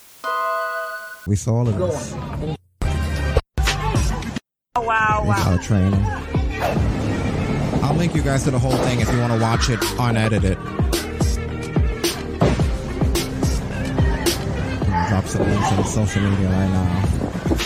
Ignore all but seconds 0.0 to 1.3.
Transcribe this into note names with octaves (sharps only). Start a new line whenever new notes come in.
B4 E5 B5 C6 D#6 F#6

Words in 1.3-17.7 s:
we saw all of this. Oh, wow, wow. our training. I'll link you guys to the whole thing if you want to watch it unedited. Drop some links on social media right now.